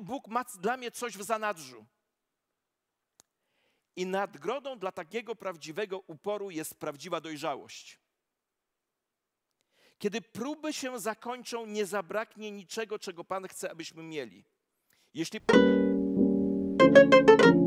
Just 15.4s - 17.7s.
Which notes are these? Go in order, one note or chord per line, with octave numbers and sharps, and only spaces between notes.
A#4
G3 A#3 C#4 B4
G3 A#3 C#4
D3 F3 A3 C#4 C5
C#5
C5
A4
B4
D3 F3 A3 C#4 A#4